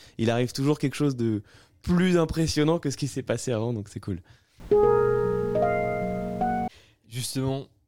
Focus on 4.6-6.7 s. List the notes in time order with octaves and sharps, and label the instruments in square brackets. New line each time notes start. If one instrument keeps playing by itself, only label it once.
[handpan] G#4
B2 A#4
B2
F#3
A#3
D#5
B2 F5
B2
F#3
A#3
A#3 F#5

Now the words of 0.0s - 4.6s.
il arrive toujours quelque chose de plus impressionnant que ce qui s'est passé avant, donc c'est cool.